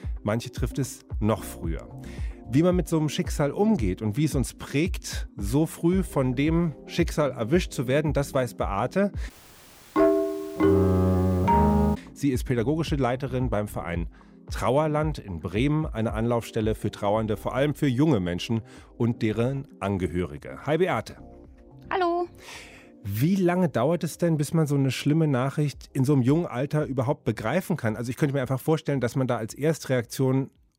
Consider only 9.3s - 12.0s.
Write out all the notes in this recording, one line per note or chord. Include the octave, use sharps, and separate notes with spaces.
D#4 G4 E5
F#2 D#4 G4
D#2 G#3 A#5